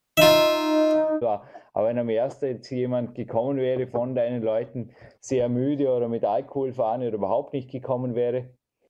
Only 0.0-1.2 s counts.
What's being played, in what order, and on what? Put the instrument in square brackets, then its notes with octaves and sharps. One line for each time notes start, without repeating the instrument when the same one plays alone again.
[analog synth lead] D#4 [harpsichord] F4 E5